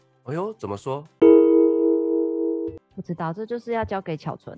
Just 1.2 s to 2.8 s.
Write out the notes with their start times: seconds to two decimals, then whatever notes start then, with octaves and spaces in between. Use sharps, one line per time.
1.22 E4 G#4 A#4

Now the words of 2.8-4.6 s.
不知道，这就是要交给巧纯。